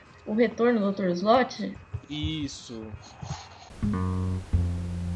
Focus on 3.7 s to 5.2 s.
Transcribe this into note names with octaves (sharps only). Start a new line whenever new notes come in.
G#2
F#2
F2